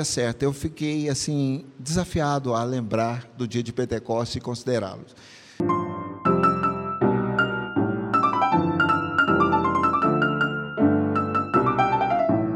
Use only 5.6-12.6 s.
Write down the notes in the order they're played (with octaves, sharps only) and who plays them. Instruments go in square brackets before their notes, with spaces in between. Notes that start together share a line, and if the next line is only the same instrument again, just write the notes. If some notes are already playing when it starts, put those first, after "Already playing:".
Already playing: [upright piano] A1 G2 F3
C6
F2 C3 G3 E6
E6
E6
C2 B2 G3
F6
B1 A2 G3
E6
D6
B5
G5
G1 F2 E3 A5
F6
E6
F6
F1 F2 E3 G3 E6
D6
A5
C6
C6
E6
D6
D2 D3 F3 A3 E6
F6
F6
G1 G2 D3 A3
E6
E6
C2 B2 G3 E6
D6
G5
A5
G5
F5
E5
B1 A2 E3